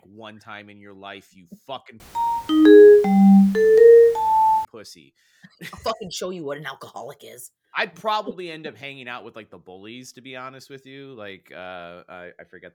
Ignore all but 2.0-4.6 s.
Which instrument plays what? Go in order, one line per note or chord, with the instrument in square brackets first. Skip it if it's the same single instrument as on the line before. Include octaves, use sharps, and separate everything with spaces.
[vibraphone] A#5
D#4
G#4
G3
A4
A#4
A5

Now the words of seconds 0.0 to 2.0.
one time in your life you fucking